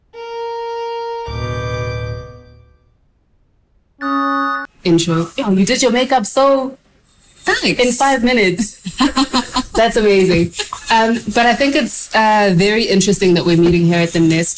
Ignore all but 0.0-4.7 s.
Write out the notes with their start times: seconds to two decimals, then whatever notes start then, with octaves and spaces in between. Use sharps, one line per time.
0.15 A#4
1.28 D1 B2 D6 G6
4.01 C#4 D#6 F#6 A6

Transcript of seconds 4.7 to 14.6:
intro. Oh, you did your makeup so Thanks. in five minutes. That's amazing. Um, but I think it's uh, very interesting that we're meeting here at the Nest